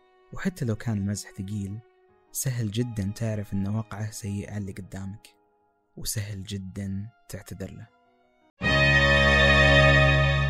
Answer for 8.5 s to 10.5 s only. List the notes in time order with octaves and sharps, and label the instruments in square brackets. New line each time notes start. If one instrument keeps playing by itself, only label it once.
[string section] C#2 C#5 D#5 D#6 A6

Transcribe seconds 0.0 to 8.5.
وحتى لو كان المزح ثقيل سهل جدا تعرف أن وقعه سيء على اللي قدامك. وسهل جدا تعتذر له.